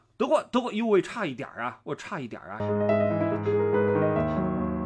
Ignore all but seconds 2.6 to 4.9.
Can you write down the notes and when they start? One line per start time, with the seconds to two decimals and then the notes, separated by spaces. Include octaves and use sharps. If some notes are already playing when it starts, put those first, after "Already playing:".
Already playing: G#2 D#5
2.68 G#3
2.80 D#5
2.89 G#2 E5
3.00 D#5
3.11 E3 E4
3.21 E4
3.32 G#2
3.46 G#4
3.52 G#3
3.59 A#4
3.73 G#2 B4
3.88 B4
3.95 D#3
4.02 D#5
4.16 D#2 E5
4.37 F#3
4.57 D#2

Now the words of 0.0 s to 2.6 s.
德国，德国，呦喂，差一点啊！我差一点啊！